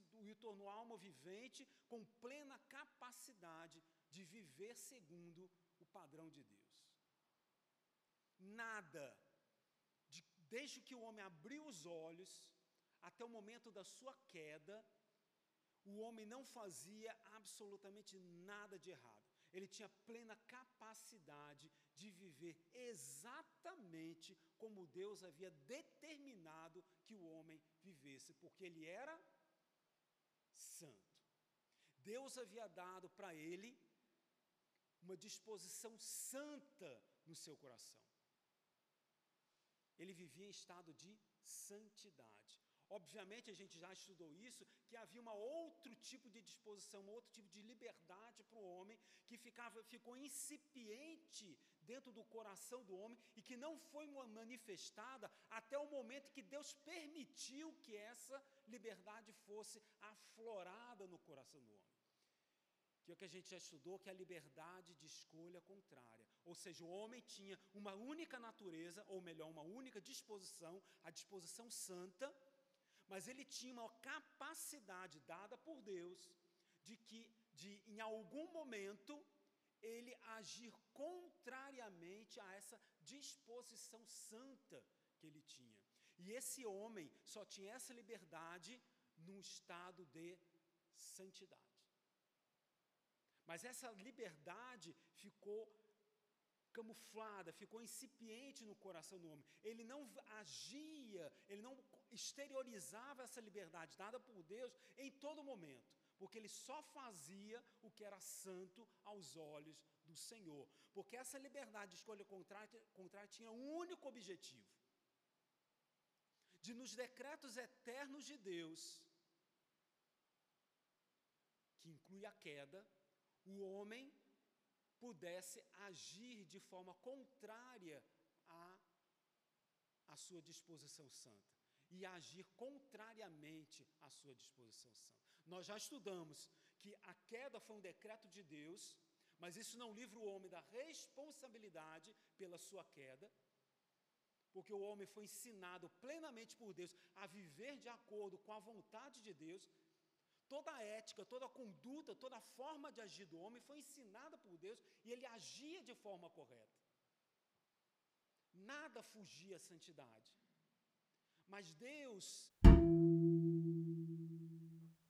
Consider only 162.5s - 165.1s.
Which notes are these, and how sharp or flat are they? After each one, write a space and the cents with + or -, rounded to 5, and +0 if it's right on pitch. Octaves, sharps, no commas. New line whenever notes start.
E3 -15 E4 +30